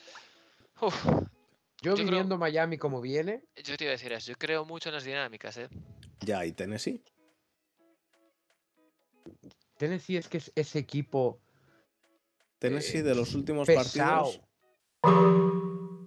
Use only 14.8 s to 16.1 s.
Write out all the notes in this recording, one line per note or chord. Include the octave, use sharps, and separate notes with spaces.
D#3 F3 F#3 G4 G#4 C#6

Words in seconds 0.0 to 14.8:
Yo, viendo Miami como viene. Yo te iba a decir eso. Yo creo mucho en las dinámicas, ¿eh? Ya, ¿y Tennessee? Tennessee es que es ese equipo. Tennessee de los últimos partidos.